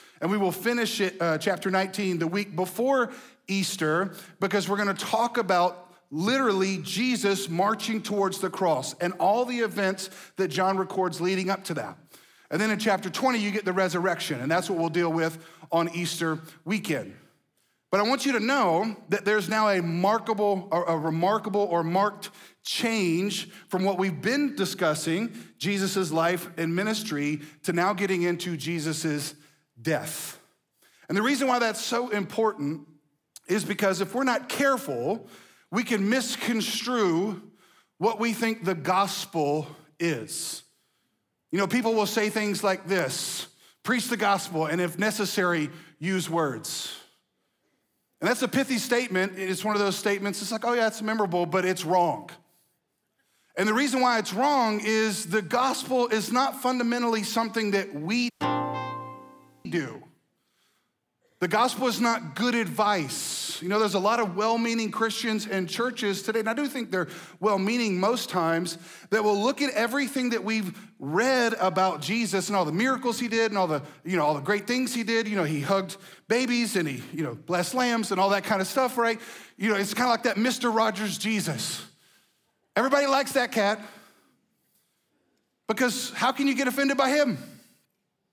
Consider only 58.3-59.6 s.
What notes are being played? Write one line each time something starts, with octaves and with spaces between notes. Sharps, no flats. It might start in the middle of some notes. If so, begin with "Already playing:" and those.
A#2 G3 C4 D4
C5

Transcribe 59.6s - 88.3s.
do. The gospel is not good advice. You know, there's a lot of well meaning Christians and churches today, and I do think they're well meaning most times, that will look at everything that we've read about Jesus and all the miracles he did and all the, you know, all the great things he did. You know, he hugged babies and he, you know, blessed lambs and all that kind of stuff, right? You know, it's kind of like that Mr. Rogers Jesus. Everybody likes that cat because how can you get offended by him?